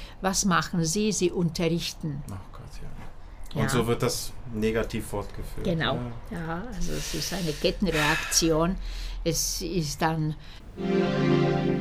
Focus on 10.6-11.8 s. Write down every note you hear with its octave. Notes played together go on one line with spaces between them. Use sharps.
D3 F3 G3 C4 F4 G4